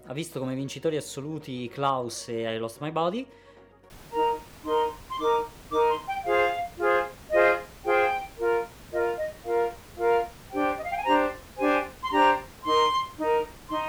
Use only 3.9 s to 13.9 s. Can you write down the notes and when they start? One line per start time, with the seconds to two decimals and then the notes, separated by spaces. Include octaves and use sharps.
4.12 D#4 A#4 A#5
4.65 D#4 A#4 C6
5.09 C6
5.18 D#4 A#4 D6
5.71 D#4 A#4 D6
5.89 C6
6.07 G5
6.25 F4 G#4 C5 F5
6.78 F4 G#4 C5
7.32 F4 G#4 C5 D#5
7.85 F4 G#4 C5 G5
8.38 F4 A#4
8.92 F4 A#4 D#5
9.18 D#5
9.44 F4 A#4 F5
9.98 F4 A#4 F5
10.52 D4 G4 C5 G5
10.77 D#5
10.83 F5
10.91 G5
10.98 G#5
11.05 D4 G4 C5 A#5
11.58 D4 G4 C5 G#5
12.03 C6
12.12 D4 G4 C5 A#5
12.65 D#4 A#4 C6
13.18 D#4 A#4
13.71 D#4 C6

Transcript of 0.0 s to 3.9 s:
Ha visto come vincitori assoluti Klaus e I Lost My Body.